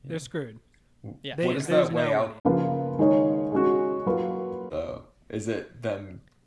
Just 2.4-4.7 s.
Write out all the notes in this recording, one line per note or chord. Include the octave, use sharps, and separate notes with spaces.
C#3 F3 A#3 F4 B4
D#3 G#3 D#4 G#4 C#5
G#3 C#4 F#4
F#3 A#3 F4 B4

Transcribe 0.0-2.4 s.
They're screwed. Yeah, They- what is that way no out way.